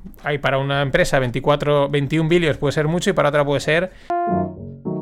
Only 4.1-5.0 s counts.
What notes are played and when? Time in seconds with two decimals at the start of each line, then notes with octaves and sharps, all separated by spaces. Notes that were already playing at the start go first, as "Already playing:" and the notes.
Already playing: F4
4.27 F#2 D#3 F#3 A3
4.56 F#1
4.85 D#3 F#3 A3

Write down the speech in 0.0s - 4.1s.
hay para una empresa 24, 21 billones puede ser mucho y para otra puede ser